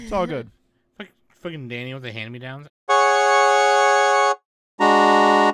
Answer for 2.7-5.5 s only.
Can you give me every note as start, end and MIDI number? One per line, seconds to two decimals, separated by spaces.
2.89 4.32 68
2.89 4.32 73
2.89 4.32 78
2.89 4.32 85
4.80 5.50 56
4.80 5.50 62
4.80 5.50 66
4.80 5.50 82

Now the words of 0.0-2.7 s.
It's all good. Fuck- fucking Danny with the hand me downs.